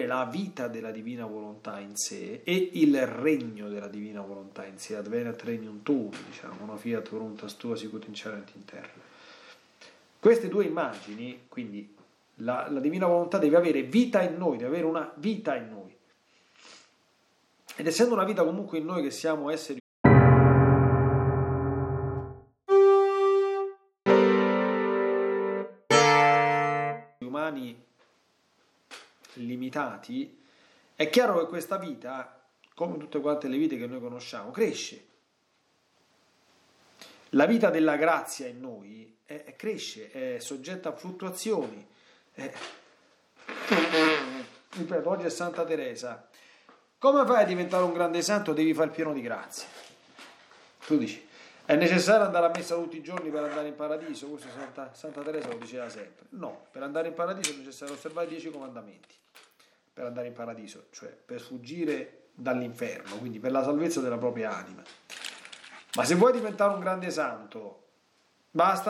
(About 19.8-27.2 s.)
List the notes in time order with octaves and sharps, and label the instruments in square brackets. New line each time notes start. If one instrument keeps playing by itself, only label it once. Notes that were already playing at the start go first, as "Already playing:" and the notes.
[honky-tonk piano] F1 A#1 C#3 C#4 B6
[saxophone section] G4
[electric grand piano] G3 B3 A4 A#4 C5 D5
[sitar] D3 A#3 A4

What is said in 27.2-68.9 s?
umani limitati, è chiaro che questa vita, come tutte quante le vite che noi conosciamo, cresce. La vita della grazia in noi è, è cresce, è soggetta a fluttuazioni. È... Ripeto, oggi è Santa Teresa. Come fai a diventare un grande santo? Devi fare il pieno di grazia. Tu dici, è necessario andare a messa tutti i giorni per andare in paradiso? Questo Santa, Santa Teresa lo diceva sempre. No, per andare in paradiso è necessario osservare i dieci comandamenti. Per andare in paradiso, cioè per fuggire dall'inferno, quindi per la salvezza della propria anima. Ma se vuoi diventare un grande santo, basta